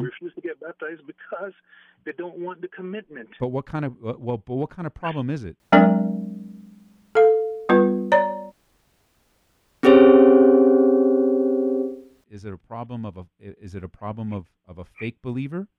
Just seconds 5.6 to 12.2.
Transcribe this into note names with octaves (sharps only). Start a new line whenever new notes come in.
F#3 G#3 C4 D4 A#4 D5
A4 F5
G3 B3 F4 B4
C#5 D5 A#5
C4 C#4 G4 G#4 C5 C#5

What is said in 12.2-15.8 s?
Is it a problem of a? Is it a problem of of a fake believer?